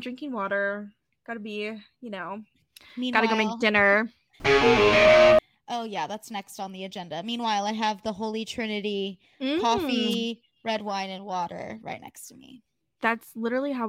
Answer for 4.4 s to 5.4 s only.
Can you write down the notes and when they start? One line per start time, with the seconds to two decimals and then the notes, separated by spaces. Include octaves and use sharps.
4.46 C#3 G#4
4.62 B2 A#4
4.77 G#2 G#4
4.93 A#2 D#5
5.08 A#2